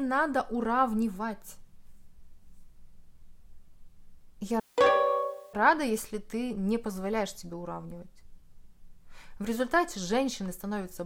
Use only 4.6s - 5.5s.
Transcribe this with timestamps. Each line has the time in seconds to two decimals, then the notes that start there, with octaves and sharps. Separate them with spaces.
4.78 B4
4.81 C#5
4.83 G4
4.86 D5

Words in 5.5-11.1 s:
рада, если ты не позволяешь себе уравнивать. В результате женщины становятся